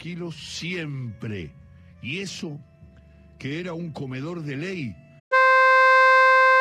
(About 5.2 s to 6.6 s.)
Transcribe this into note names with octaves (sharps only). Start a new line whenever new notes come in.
C5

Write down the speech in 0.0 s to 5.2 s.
kilos siempre. Y eso, que era un comedor de ley,